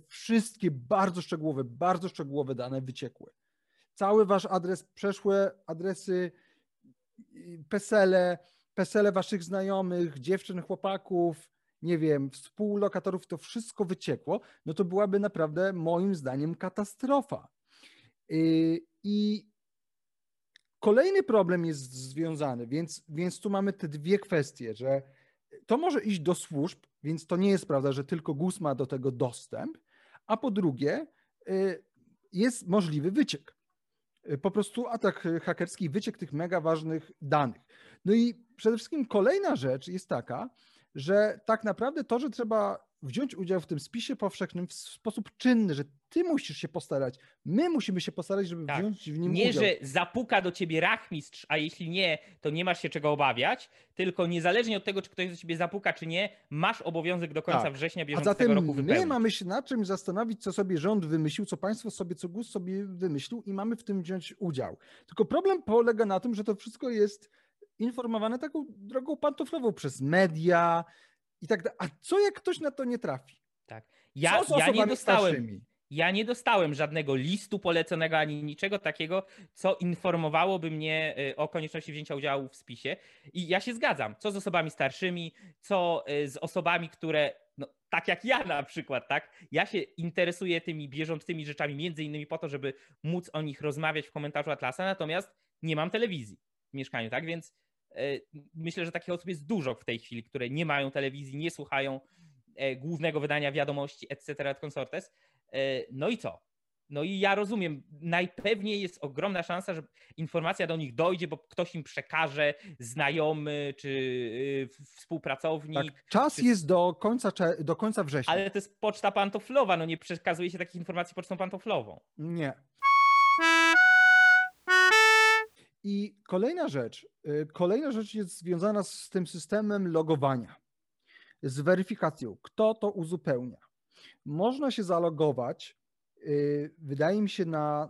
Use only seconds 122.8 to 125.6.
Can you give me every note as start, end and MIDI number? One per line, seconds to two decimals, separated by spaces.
122.84 123.35 85
123.40 123.72 64
123.74 124.42 78
124.69 124.90 66
124.91 125.39 69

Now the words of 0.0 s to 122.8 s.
wszystkie bardzo szczegółowe, bardzo szczegółowe dane wyciekły? Cały wasz adres, przeszłe adresy, pesele, pesele waszych znajomych, dziewczyn, chłopaków, nie wiem, współlokatorów, to wszystko wyciekło, no to byłaby naprawdę moim zdaniem katastrofa. Y, I kolejny problem jest związany, więc, więc tu mamy te dwie kwestie, że to może iść do służb, więc to nie jest prawda, że tylko GUS ma do tego dostęp, a po drugie y, jest możliwy wyciek. Po prostu atak hakerski, wyciek tych mega ważnych danych. No i przede wszystkim kolejna rzecz jest taka, że tak naprawdę to, że trzeba wziąć udział w tym spisie powszechnym w sposób czynny, że ty musisz się postarać, my musimy się postarać, żeby tak. wziąć w nim nie, udział. Nie, że zapuka do ciebie rachmistrz, a jeśli nie, to nie masz się czego obawiać, tylko niezależnie od tego, czy ktoś do ciebie zapuka, czy nie, masz obowiązek do końca tak. września bieżącego a zatem roku wypełnić. my mamy się na czym zastanowić, co sobie rząd wymyślił, co państwo sobie, co GUS sobie wymyślił i mamy w tym wziąć udział. Tylko problem polega na tym, że to wszystko jest informowane taką drogą pantoflową przez media, i tak dalej. A co jak ktoś na to nie trafi? Tak. Ja, ja nie dostałem. Starszymi? Ja nie dostałem żadnego listu poleconego ani niczego takiego, co informowałoby mnie y, o konieczności wzięcia udziału w spisie. I ja się zgadzam. Co z osobami starszymi, co y, z osobami, które, no, tak jak ja na przykład, tak? Ja się interesuję tymi bieżącymi rzeczami, między innymi po to, żeby móc o nich rozmawiać w komentarzu Atlasa, natomiast nie mam telewizji w mieszkaniu, tak? Więc myślę, że takich osób jest dużo w tej chwili, które nie mają telewizji, nie słuchają e, głównego wydania wiadomości, etc. et consortes. E, no i co? No i ja rozumiem, najpewniej jest ogromna szansa, że informacja do nich dojdzie, bo ktoś im przekaże, znajomy czy y, współpracownik. Tak, czas czy... jest do końca, do końca września. Ale to jest poczta pantoflowa, no nie przekazuje się takich informacji pocztą pantoflową. Nie.